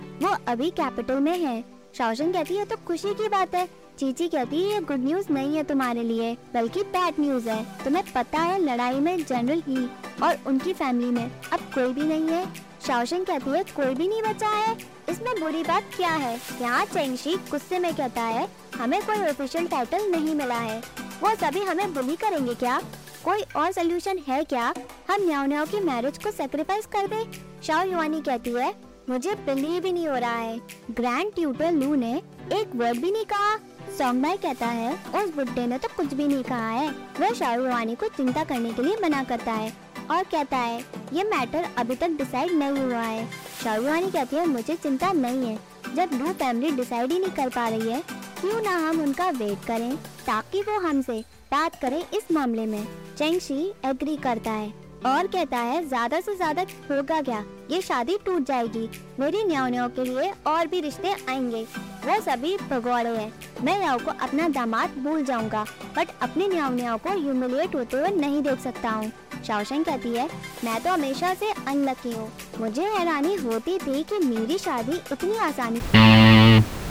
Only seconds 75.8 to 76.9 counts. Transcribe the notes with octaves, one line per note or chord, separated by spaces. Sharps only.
A2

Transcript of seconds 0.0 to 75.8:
वो अभी कैपिटल में है। शाओशेंग कहती है तो खुशी की बात है। चीची कहती है, ये गुड न्यूज़ नहीं है तुम्हारे लिए, बल्कि बैड न्यूज़ है। तुम्हें पता है, लड़ाई में जनरल ही और उनकी फैमिली में अब कोई भी नहीं है। शाओशेंग कहती है, कोई भी नहीं बचा है। इसमें बुरी बात क्या है? यहाँ चेंगशी गुस्से में कहता है, हमें कोई ऑफिशियल टाइटल नहीं मिला है। वो सभी हमें बुली करेंगे क्या? कोई और सोल्यूशन है क्या? हम न्याओ न्याओ की मैरिज को सेक्रीफाइस कर दे? शाओ युवानी कहती है, मुझे बिलीव ही नहीं हो रहा है। ग्रैंड ट्यूटर लू ने एक वर्ड भी नहीं कहा। सोंगबाई कहता है, उस बुड्ढे ने तो कुछ भी नहीं कहा है। वह शाहरुवानी को चिंता करने के लिए मना करता है। और कहता है, ये मैटर अभी तक डिसाइड नहीं हुआ है। शाहरुवानी कहती है, मुझे चिंता नहीं है। जब लू फैमिली डिसाइड ही नहीं कर पा रही है, क्यों ना हम उनका वेट करें, ताकि वो हमसे बात करें इस मामले में। चेंगशी एग्री करता है और कहता है, ज़्यादा से ज़्यादा होगा क्या? ये शादी टूट जाएगी। मेरी न्याओ के लिए और भी रिश्ते आएँगे। वो सभी भगवाड़े हैं। मैं याओ को अपना दामाद भूल जाऊँगा बट अपने न्याओ को ह्यूमिलिएट होते हुए नहीं देख सकता हूँ। शाओशेंग कहती है मैं तो हमेशा से अनलकी हूँ। मुझे हैरानी होती थी कि मेरी शादी इतनी आसानी